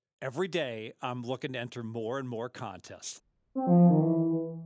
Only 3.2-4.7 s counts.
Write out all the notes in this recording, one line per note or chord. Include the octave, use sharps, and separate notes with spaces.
C4
F3
F3
D#3
E3